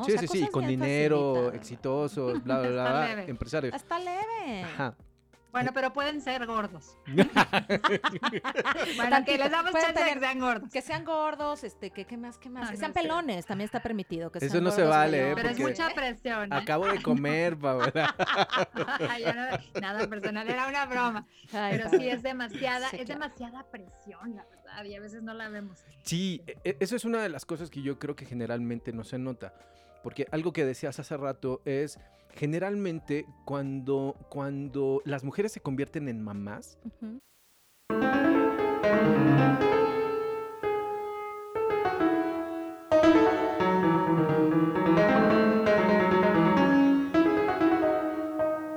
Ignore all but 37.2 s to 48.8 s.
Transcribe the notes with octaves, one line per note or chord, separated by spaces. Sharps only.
A3
C4
C#4
E4
A4
G#4
G#3
A3
D#3
C#3
C#3
C4
G#4
A4
G#4
A4
G#4
F#4
E4
D#4
E4
A4
F#4
F#3
E3
F#3
E3
D#3
D#3
E3
F#3
E3
G#3
C4
A3
G#3
A3
G#3
F#3
G#3
F#3
F#3
G#3
E3
F#3
C#4
E4
G#4
G#4
F#4
E4
F#4
D#4
D#4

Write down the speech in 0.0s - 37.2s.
Sí, sí, sí, con dinero, exitosos, bla, bla, bla, empresarios. Hasta leve. Ajá. Bueno, pero pueden ser gordos. bueno, que les damos chance de que sean gordos. Que sean gordos, este, que qué más, qué más. que sean pelones, también está permitido. Que Eso no se vale, ¿eh? Pero es mucha presión. ¿eh? Acabo de comer, Paola. nada personal, era una broma. pero sí es demasiada, es demasiada presión, la verdad, y a veces no la vemos. Sí, e, e, eso es una de las cosas que yo creo que generalmente no se nota. Porque algo que decías hace rato es, generalmente cuando, cuando las mujeres se convierten en mamás,